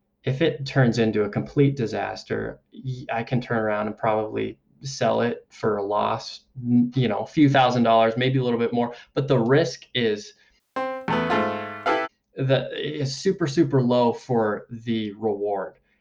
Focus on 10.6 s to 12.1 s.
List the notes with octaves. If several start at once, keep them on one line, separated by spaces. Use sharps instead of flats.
C4
E2 A3 B3
G#2 A3 F4
E4 G4 A4 B4 F5